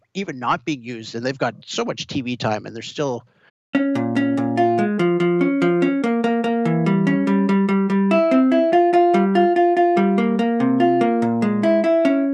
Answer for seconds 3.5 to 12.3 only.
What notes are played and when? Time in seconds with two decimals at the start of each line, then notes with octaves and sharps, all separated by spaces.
3.75 C#4
3.95 A#2
4.16 C#4
4.37 A#2
4.57 F4
4.79 G#3
4.99 F3
5.20 F3
5.41 C#4
5.62 F3
5.82 C#4
6.04 A#3
6.24 A#3
6.44 A#3
6.65 E3
6.86 G3
7.07 C#4
7.27 G3
7.49 G3
7.69 G3
7.90 G3
8.11 E4
8.31 C4
8.52 E4
8.73 F4
8.94 F4
9.14 G3
9.35 F4
9.56 F4
9.77 F4
9.97 G3
10.18 A#3
10.39 A#3
10.60 C3
10.80 F4
11.01 A#3
11.22 A#2
11.42 G#3
11.63 E4
11.84 E4
12.05 C#4